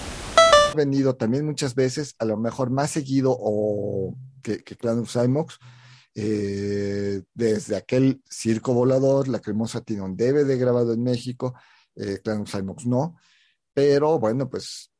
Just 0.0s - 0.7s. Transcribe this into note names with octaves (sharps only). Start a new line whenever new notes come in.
E5
D5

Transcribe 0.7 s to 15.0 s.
venido también muchas veces, a lo mejor más seguido o que, Clan of Cymox, eh, desde aquel circo volador, Lacrimosa tiene un DVD grabado en México, eh, Clan of Cymox no, pero bueno, pues